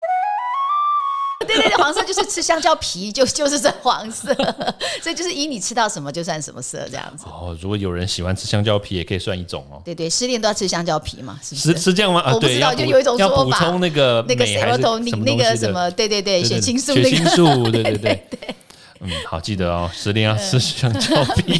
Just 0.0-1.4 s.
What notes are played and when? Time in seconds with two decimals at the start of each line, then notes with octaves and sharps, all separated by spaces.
0.02 E5
0.07 F#5
0.23 G#5
0.38 B5
0.54 C#6
0.69 D6
1.00 C#6